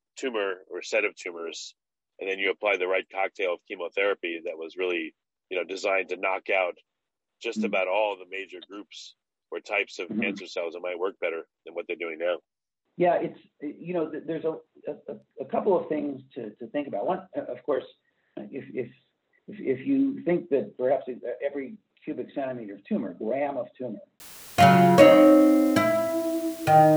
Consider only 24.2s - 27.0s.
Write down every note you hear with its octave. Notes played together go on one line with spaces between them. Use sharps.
C#3 F#3 F4
C4 D#4 C#5
E4
D#3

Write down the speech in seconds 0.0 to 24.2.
tumor or set of tumors, and then you apply the right cocktail of chemotherapy that was really, you know, designed to knock out just mm-hmm. about all the major groups or types of mm-hmm. cancer cells, it might work better than what they're doing now. Yeah, it's you know, there's a, a, a couple of things to, to think about. One, of course, if, if if, if you think that perhaps uh, every cubic centimeter of tumor, gram of tumor,